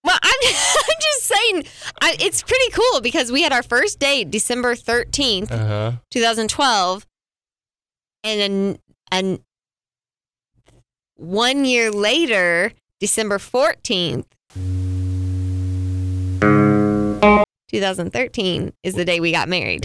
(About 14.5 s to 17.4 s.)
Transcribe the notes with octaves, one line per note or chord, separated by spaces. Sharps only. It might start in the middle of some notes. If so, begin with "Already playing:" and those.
F#2
G#2 C#3
F#1
B1 G#3